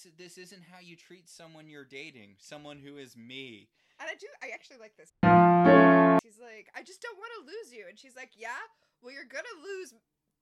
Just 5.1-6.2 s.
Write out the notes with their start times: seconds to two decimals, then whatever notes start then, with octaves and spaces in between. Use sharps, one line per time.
5.23 F3
5.64 A3 C#4